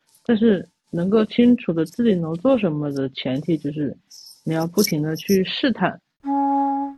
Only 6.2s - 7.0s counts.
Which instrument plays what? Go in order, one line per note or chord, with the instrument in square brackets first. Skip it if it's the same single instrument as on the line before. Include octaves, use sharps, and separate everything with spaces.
[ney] C#4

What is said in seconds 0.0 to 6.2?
但是能够清楚的自己能做什么的前提就是，你要不停的去试探，